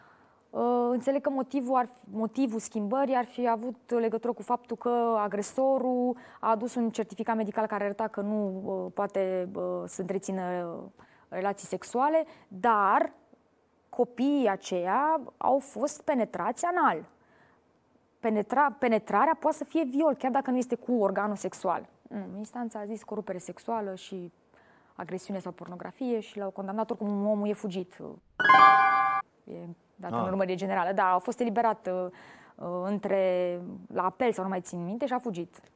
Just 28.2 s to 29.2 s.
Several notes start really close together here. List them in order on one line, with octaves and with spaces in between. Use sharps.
F#6 G#6 C6 G5 D6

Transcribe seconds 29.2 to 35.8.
E dat ah. în urmărie generală. Da, a fost eliberat uh, uh, între, la apel sau nu mai țin minte și a fugit.